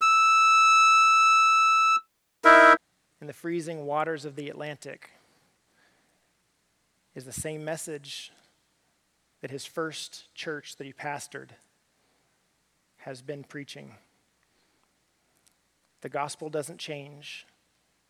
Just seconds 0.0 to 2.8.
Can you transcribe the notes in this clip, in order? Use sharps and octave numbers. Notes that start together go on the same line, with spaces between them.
E6
D#4 E4 A#4 E5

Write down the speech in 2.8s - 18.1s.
in the freezing waters of the Atlantic is the same message that his first church that he pastored has been preaching. The gospel doesn't change.